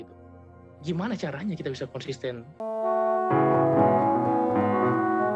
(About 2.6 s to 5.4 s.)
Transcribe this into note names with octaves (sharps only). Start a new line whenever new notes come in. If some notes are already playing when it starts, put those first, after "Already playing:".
Already playing: A3
F#4
A2 C#3 E3
A2 C#3
A2
G#2 B2 C#4
A2
B2
A2 B3
A2
G#2
F#4
B2
A2
G#3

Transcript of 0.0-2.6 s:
gitu gimana caranya kita bisa konsisten